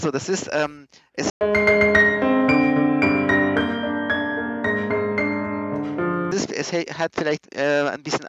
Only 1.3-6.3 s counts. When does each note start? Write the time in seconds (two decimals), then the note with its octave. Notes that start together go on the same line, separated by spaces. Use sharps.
1.41 G#3
1.55 C7
1.67 G#3 C7
1.81 C7
1.94 D#4 A#6
2.22 C4
2.48 D3 D7
2.76 D3
3.02 G2 D7
3.29 G2 A#6
3.56 A#3 G6
3.83 D4
4.10 D4 G#6
4.37 A#3
4.64 G#2 A#6
4.90 G#2 C7
5.18 D4 C7
5.44 D4
5.72 D3
5.98 F3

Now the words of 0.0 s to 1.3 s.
so, das ist, ähm, es